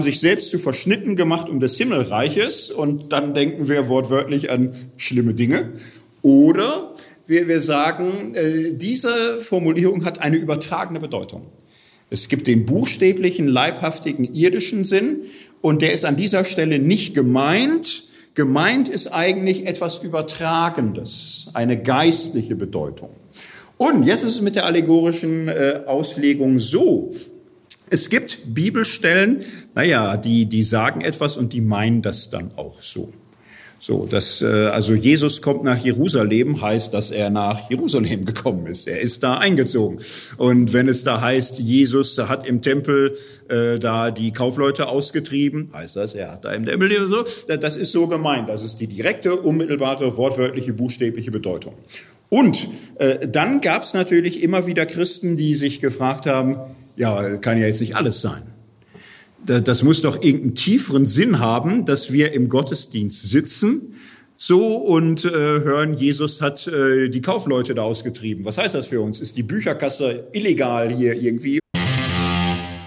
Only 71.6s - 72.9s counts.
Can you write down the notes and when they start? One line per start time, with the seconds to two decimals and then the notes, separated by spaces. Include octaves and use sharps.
71.75 F2
71.86 C3
71.97 C3
72.09 F2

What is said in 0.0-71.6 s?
sich selbst zu verschnitten gemacht um des Himmelreiches. Und dann denken wir wortwörtlich an schlimme Dinge. Oder wir, wir sagen, äh, diese Formulierung hat eine übertragene Bedeutung. Es gibt den buchstäblichen, leibhaftigen, irdischen Sinn. Und der ist an dieser Stelle nicht gemeint. Gemeint ist eigentlich etwas Übertragendes, eine geistliche Bedeutung. Und jetzt ist es mit der allegorischen äh, Auslegung so. Es gibt Bibelstellen, naja, die, die sagen etwas und die meinen das dann auch so. So, dass äh, also Jesus kommt nach Jerusalem, heißt, dass er nach Jerusalem gekommen ist. Er ist da eingezogen. Und wenn es da heißt, Jesus hat im Tempel äh, da die Kaufleute ausgetrieben, heißt das, er hat da im Tempel so. Das ist so gemeint. Das ist die direkte, unmittelbare, wortwörtliche, buchstäbliche Bedeutung. Und äh, dann gab es natürlich immer wieder Christen, die sich gefragt haben, ja, kann ja jetzt nicht alles sein. Das muss doch irgendeinen tieferen Sinn haben, dass wir im Gottesdienst sitzen, so und äh, hören, Jesus hat äh, die Kaufleute da ausgetrieben. Was heißt das für uns? Ist die Bücherkasse illegal hier irgendwie